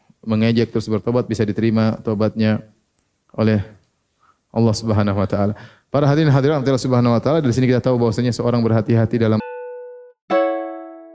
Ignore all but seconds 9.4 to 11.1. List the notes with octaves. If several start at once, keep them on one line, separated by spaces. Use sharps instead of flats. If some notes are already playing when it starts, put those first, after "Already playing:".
Already playing: B4 A5
E4 A4 C#5 F#5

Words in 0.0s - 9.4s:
mengejek terus bertobat bisa diterima tobatnya oleh Allah Subhanahu wa taala. Para hadirin hadirat Allah Subhanahu wa taala, dari sini kita tahu bahwasanya seorang berhati-hati dalam